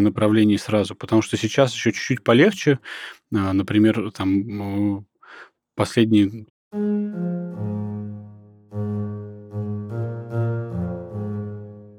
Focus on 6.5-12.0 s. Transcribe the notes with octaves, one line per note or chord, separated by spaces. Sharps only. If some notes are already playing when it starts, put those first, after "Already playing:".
G#3
F3
G#2
G#2
G#2
A#2
A#2
F2
G#2